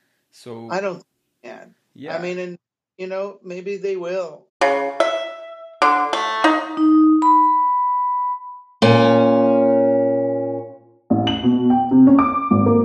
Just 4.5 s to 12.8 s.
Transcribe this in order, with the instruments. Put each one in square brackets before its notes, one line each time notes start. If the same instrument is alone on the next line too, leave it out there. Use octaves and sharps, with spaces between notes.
[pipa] C#3
E5
D3
A3
D#4
[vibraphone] D#4
B5
[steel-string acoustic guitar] A#2 C#4
[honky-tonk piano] A1
F#7
B2
G5
C3
C#4
D6
G#1
A#3